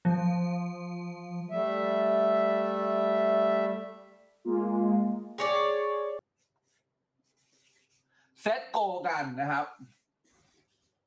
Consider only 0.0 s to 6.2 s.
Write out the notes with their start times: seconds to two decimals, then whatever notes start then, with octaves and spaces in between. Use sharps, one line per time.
0.05 F3
1.49 G3 A3 E5
4.45 G#3 A#3 F4
5.38 G#4 C#5 D5